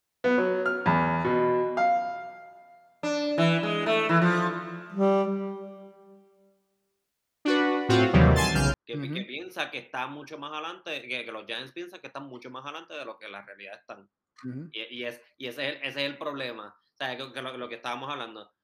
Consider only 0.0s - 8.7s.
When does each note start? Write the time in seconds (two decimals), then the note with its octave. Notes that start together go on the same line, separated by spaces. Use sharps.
0.24 B3
0.38 F#3
0.66 F6
0.86 E2
1.24 B2
1.77 F5
3.03 D4
3.38 E3
3.63 G#3
3.86 A3
4.09 E3
4.22 F3
4.93 G3
7.45 D4 F#4 B4
7.89 A2 C4 F4 F#4
8.13 D#2 C3 D#3 E3 F#3 G3
8.36 G#5 A5 C6 A6
8.54 B1 C#3 F6 G6